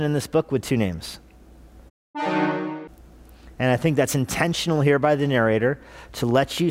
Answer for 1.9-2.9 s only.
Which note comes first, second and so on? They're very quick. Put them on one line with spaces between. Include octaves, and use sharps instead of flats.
D4 D#4 D#3 F#3